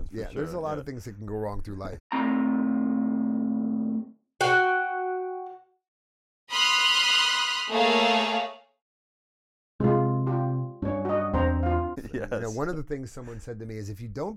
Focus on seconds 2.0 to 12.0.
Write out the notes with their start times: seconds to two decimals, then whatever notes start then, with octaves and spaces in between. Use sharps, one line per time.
2.12 D#2 A2 C4 A#5
4.41 F#4 G5
6.50 B5 C6 D#6 F6 F#6
7.70 A3 A#3 G#4 C#5 F5
9.80 C3 G#3 F4
10.27 F4 G4
10.82 G2 C#4 C#5
11.05 F#4 D#5
11.34 E2 C4 D4 C5 A#5
11.63 F4 F5